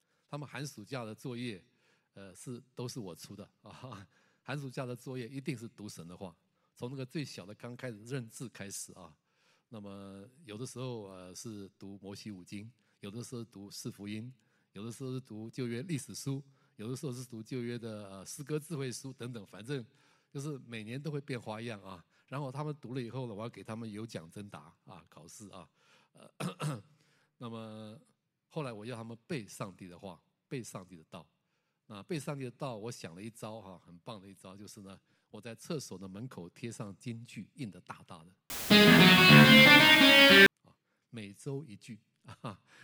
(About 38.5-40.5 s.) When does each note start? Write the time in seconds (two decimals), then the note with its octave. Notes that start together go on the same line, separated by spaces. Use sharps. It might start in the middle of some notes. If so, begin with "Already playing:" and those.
38.71 G#3
38.87 E2
38.99 F#3
39.18 F#4
39.29 D2
39.45 C4
39.66 D4
39.80 D#4
40.01 C#4
40.30 G3